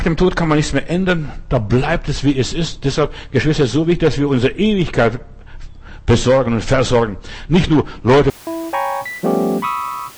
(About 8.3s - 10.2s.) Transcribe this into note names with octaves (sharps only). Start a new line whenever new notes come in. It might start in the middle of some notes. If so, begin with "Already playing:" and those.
E4
C#5 G5 G#5 A#5 B5 C#6
B6
F3 G3 A3 B3 C#4 G4
B5 C#6 D#6 E6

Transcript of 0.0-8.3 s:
dem Tod kann man nichts mehr ändern. Da bleibt es, wie es ist. Deshalb, Geschwister, so wichtig, dass wir unsere Ewigkeit besorgen und versorgen. Nicht nur Leute